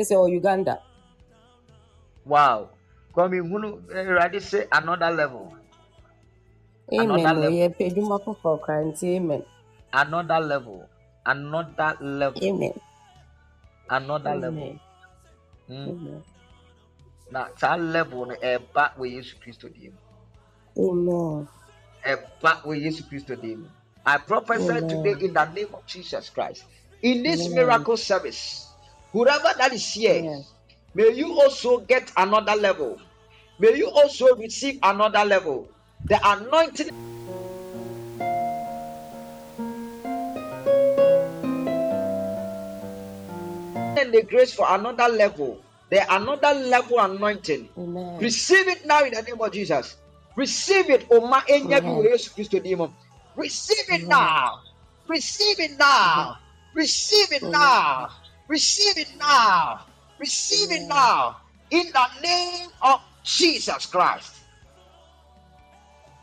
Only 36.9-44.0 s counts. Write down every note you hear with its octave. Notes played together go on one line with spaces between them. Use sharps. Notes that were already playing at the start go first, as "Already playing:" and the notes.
Already playing: A#2
F#3
A#2
D#2 F5
D#2
D#2
A#3
C4 F5
D#5
C3
C#5
E3 C#5
C4 D#5
E5
G2
G2
G2
F3
A#2 F5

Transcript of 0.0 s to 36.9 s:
say, oh, Uganda. Wow. Because me hunu, already say another level. Another Amen. Oh, level. Yeah, pay you for quarantine. Amen. Another level. Another level. Amen. Another level. Amen. Hmm. Amen. Na that level no ɛba wɔ Yesu Kristo dim. Amen. Ɛba wɔ Yesu Kristo dim. I prophesy today in the name of Jesus Christ. In this Amen. miracle service, whoever that is here, Amen. may you also get another level. May you also receive another level. The anointing